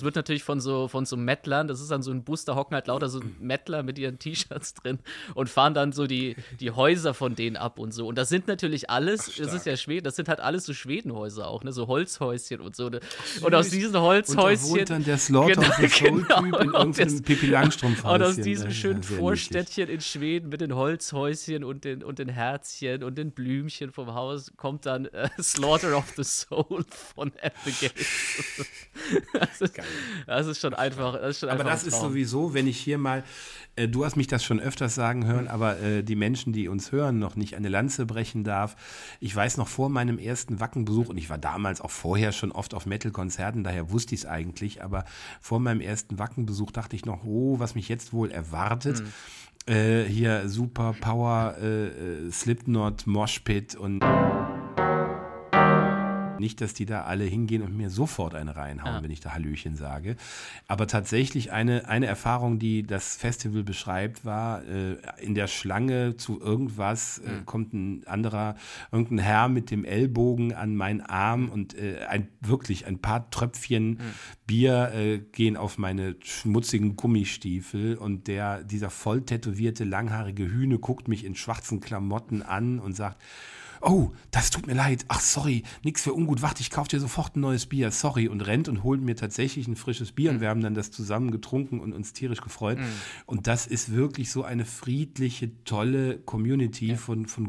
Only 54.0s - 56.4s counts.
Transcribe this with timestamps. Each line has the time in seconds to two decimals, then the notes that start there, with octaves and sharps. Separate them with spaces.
54.01 A1 G2 C3 E3 C4
54.77 D#2 D#3 F#3
55.53 D#2 D#3 F#3 G3 G4